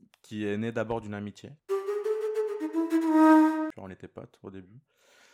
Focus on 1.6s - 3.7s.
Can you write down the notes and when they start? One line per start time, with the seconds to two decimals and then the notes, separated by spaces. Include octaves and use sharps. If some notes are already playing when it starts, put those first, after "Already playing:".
1.69 G4
1.87 G#4
2.04 A4
2.21 A4
2.35 A4
2.48 G#4
2.60 D#4
2.73 E4
2.90 E4
3.02 E4
3.08 D#4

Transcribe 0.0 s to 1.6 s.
qui est né d'abord d'une amitié.